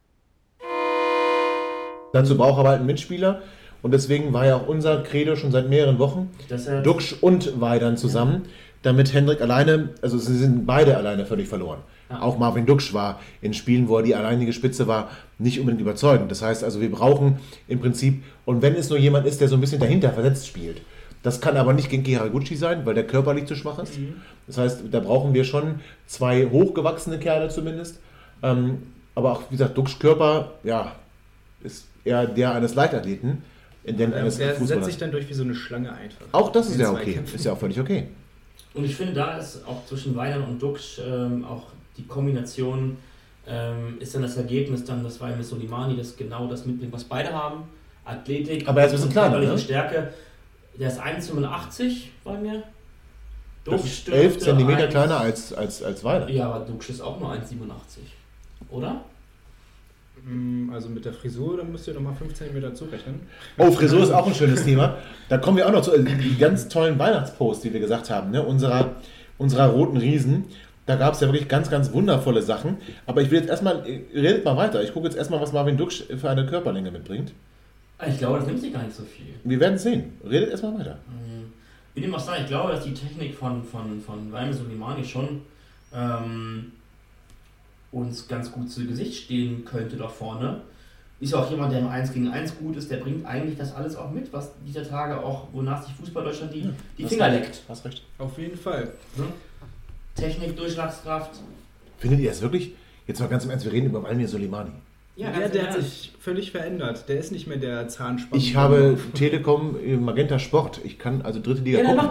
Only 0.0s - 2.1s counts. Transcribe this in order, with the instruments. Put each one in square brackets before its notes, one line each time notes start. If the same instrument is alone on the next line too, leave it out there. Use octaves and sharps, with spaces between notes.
[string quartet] D#4 F4 B4